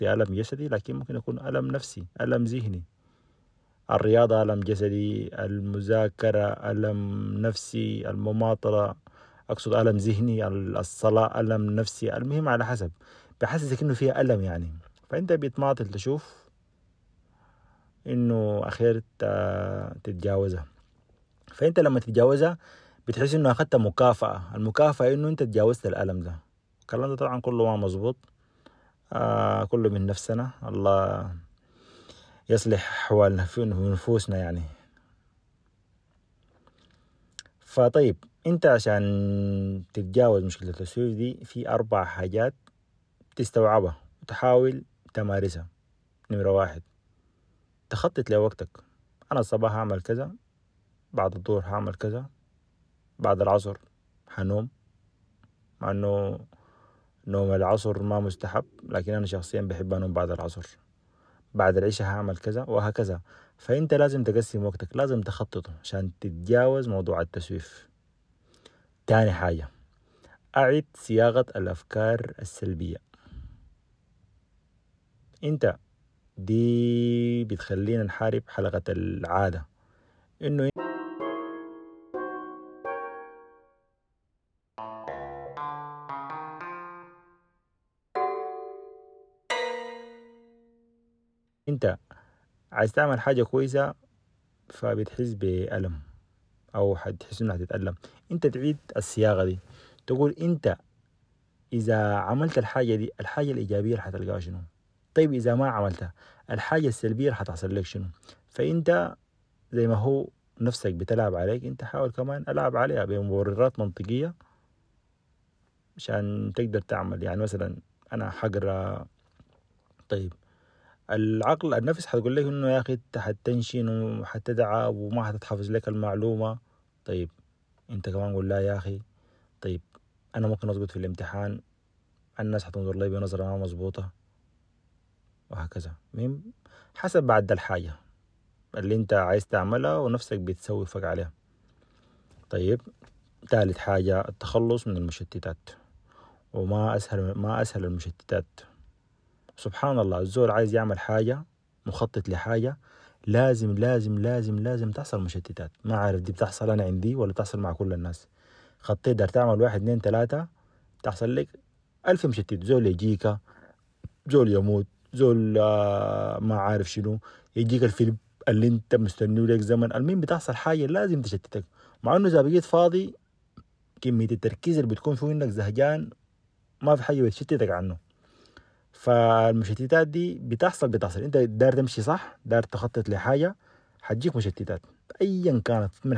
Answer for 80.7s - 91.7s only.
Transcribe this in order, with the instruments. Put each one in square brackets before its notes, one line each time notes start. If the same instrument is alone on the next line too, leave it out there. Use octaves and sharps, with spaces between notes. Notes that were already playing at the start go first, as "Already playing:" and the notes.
[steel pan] D#4 E4 F#4 C5 A#5 E6
E4 G#4 A#4 C#5 C6
D#4 F#4 C5
A#4 C#5 G5
[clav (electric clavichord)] A2
C#2
D3
C#3
D#3
F3
[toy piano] F#4 G4 A4 D5 F#5
[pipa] A#3 B4 A#5 B5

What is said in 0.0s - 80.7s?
ألم جسدي لكن ممكن يكون ألم نفسي ألم ذهني. الرياضة ألم جسدي المذاكرة ألم نفسي المماطلة. أقصد ألم ذهني الصلاة ألم نفسي المهم على حسب. بحسسك إنه فيها ألم يعني. فأنت بتماطل تشوف إنه أخير تتجاوزها. فأنت لما تتجاوزها بتحس إنه أخذت مكافأة. المكافأة إنه أنت تجاوزت الألم ده. الكلام ده طبعا كله ما مظبوط. آه كله من نفسنا. الله يصلح أحوالنا في نفوسنا يعني. فطيب. انت عشان تتجاوز مشكلة التسويف دي في أربع حاجات تستوعبها وتحاول تمارسها. نمرة واحد تخطط لوقتك. أنا الصباح هعمل كذا بعد الظهر هعمل كذا بعد العصر حنوم مع إنه نوم العصر ما مستحب لكن أنا شخصيا بحب أنوم بعد العصر. بعد العشاء هعمل كذا وهكذا. فأنت لازم تقسم وقتك لازم تخططه عشان تتجاوز موضوع التسويف. تاني حاجة. أعد صياغة الأفكار السلبية. أنت دي بتخلينا نحارب حلقة العادة. إنه